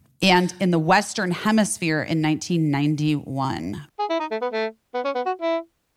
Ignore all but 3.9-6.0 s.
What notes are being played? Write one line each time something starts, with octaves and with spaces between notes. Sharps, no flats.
G#4
E4
D#4
A3
B3
A3
B3
C#4
B3
F#4
E4